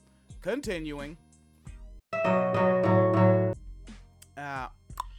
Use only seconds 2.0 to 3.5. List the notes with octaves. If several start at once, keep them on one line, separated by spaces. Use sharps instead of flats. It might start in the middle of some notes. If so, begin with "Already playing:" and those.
E5
B2 F#3 D#5
B2 F#3 D#5
A2 F#3
A2 F#3